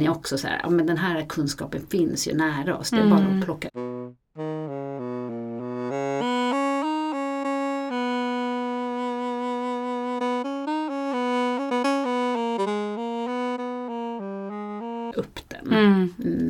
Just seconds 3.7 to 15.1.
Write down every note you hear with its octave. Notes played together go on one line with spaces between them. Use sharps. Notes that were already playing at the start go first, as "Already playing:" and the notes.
B2
D#3
C#3
B2
A#2
B2
C#3
B3
C#4
D#4
C#4
C#4
B3
B3
C#4
D#4
C#4
B3
C#4
B3
C#4
B3
A#3
G3
G#3
A#3
B3
B3
A#3
G3
G#3
A#3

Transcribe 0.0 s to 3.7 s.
jag också så här, ja men den här kunskapen finns ju nära oss, det är Mm. bara att plocka